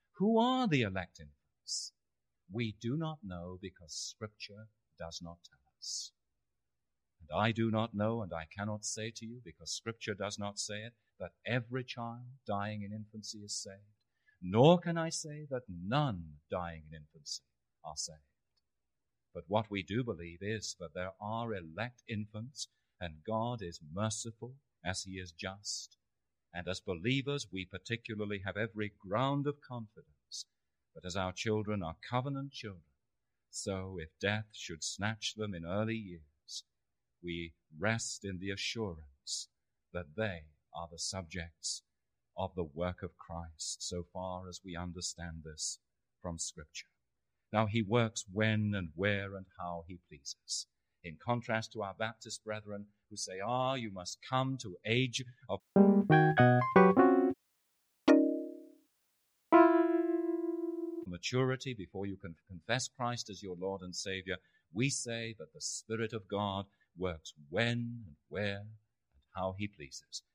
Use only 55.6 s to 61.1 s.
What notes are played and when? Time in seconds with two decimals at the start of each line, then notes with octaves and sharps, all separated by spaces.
55.76 G3 G#3 A#3
56.10 D#3 F#4 G5 G#6
56.37 B2 D#5 F#5 G#6
56.61 C6
56.76 F#3 G4 B4 C#6
56.97 C4 C#4 F4 F#4
58.08 C#4 D#4 F4 A#4 D5 D#5
59.53 E4 F4